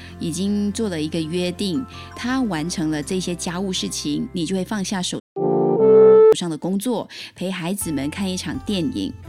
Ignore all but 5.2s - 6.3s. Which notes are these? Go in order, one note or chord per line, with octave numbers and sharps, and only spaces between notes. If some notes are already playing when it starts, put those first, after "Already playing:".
D3 F3 A#3 G4
C3 G3 C4 A4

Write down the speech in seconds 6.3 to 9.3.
手上的工作，陪孩子们看一场电影，